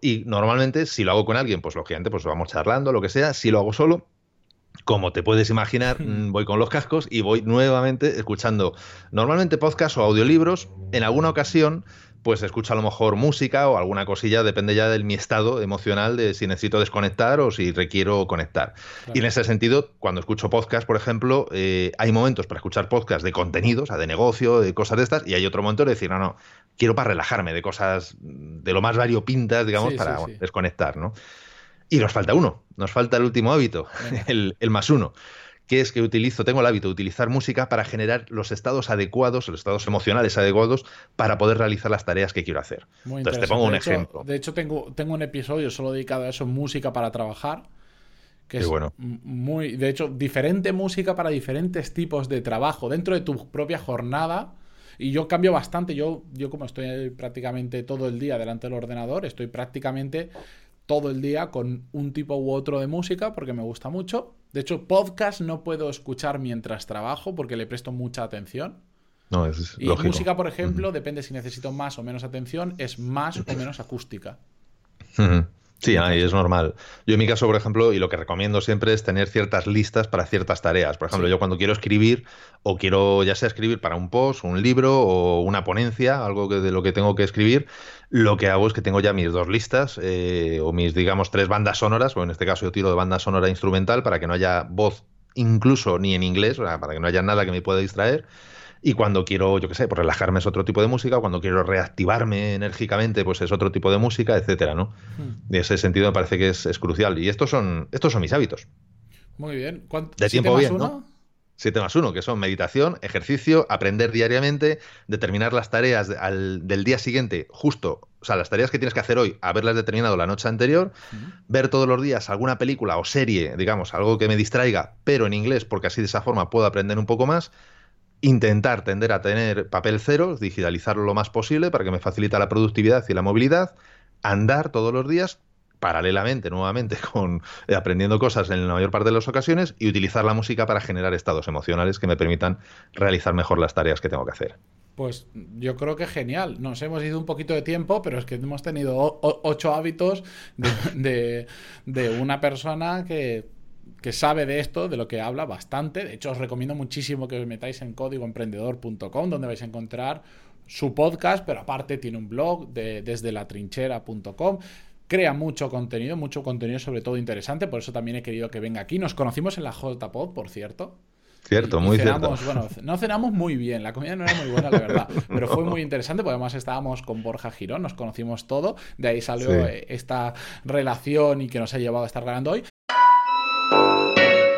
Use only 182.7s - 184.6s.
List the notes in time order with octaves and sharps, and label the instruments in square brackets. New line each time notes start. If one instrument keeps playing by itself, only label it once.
[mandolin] B5 F#6
[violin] E6
[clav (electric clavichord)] G1 G2
[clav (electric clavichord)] F#4 A#4 E5 [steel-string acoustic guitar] C#5